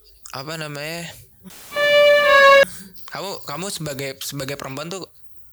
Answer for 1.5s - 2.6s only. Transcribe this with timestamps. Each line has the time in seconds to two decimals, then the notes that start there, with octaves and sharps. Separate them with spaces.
1.74 D5
2.26 C#5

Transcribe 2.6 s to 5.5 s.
kamu kamu sebagai sebagai perempuan tuh